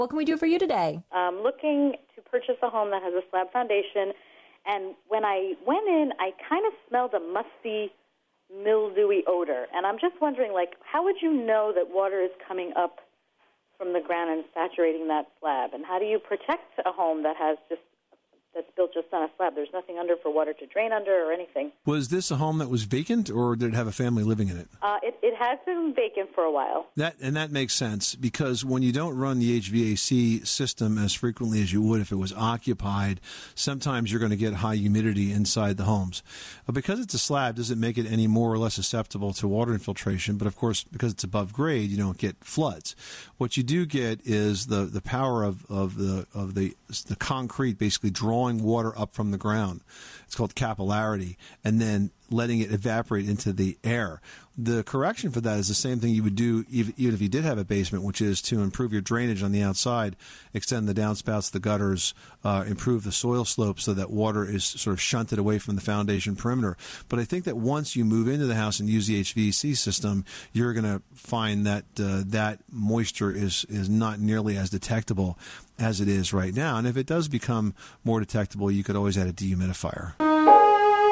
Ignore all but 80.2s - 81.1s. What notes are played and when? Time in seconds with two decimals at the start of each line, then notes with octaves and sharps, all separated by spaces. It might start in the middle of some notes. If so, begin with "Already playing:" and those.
Already playing: D#4
80.46 G#4 A#4 C#5 G#5